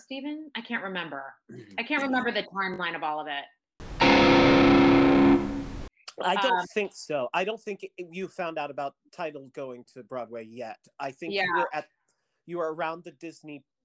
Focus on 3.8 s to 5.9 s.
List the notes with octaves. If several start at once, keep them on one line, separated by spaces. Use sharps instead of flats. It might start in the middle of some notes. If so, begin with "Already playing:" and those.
G#3 C#4 F4 B4 C5 A#5